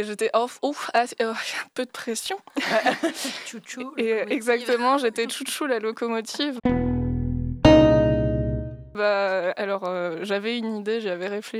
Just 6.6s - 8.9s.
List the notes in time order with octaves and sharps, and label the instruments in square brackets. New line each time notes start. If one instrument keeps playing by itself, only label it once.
[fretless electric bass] E1 B3
[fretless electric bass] C2 A#2 C#3 [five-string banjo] D#4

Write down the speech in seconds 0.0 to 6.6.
Et j'étais off, ouf, ah, euh, un peu de pression. Chouchou. Et exactement, j'étais chouchou la locomotive.